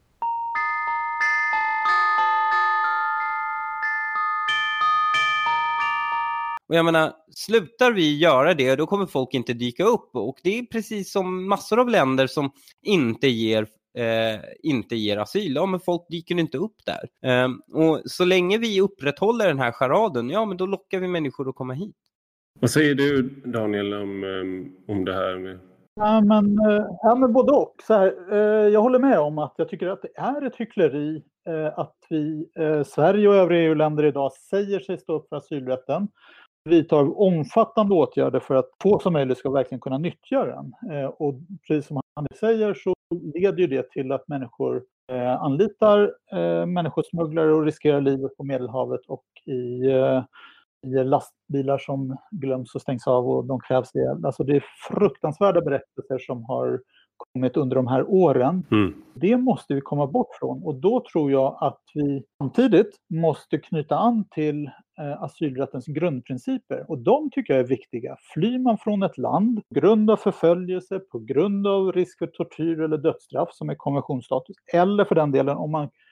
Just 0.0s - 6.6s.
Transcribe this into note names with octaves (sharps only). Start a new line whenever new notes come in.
A#5
D#6 A6 C7
A#5
D#6 A6 C7
A5
D#6 A6
A5
D#6 A6
F6
A6 C7
F6
A6 C7
D#6
A6 D7 G7
D#6
A6 D7 G7
A#5
D6 A6 D7 F7
A#5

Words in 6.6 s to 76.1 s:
Och jag menar, slutar vi göra det, då kommer folk inte dyka upp. Och det är precis som massor av länder som inte ger eh, inte ger asyl, ja men folk dyker inte upp där. Eh, och så länge vi upprätthåller den här charaden, ja men då lockar vi människor att komma hit. Vad säger du Daniel om, eh, om det här med Ja men, eh, ja, men både och. Så här, eh, jag håller med om att jag tycker att det är ett hyckleri att vi, Sverige och övriga EU-länder idag säger sig stå upp för asylrätten vidtar omfattande åtgärder för att få som möjligt ska verkligen kunna nyttja den. Eh, och precis som han säger så leder ju det till att människor eh, anlitar eh, människosmugglare och riskerar livet på Medelhavet och i, i lastbilar som glöms och stängs av och de krävs ihjäl. Alltså det är fruktansvärda berättelser som har kommit under de här åren. Mm. Det måste vi komma bort från och då tror jag att vi samtidigt måste knyta an till eh, asylrättens grundprinciper och de tycker jag är viktiga. Flyr man från ett land på grund av förföljelse, på grund av risk för tortyr eller dödsstraff som är konventionsstatus eller för den delen om man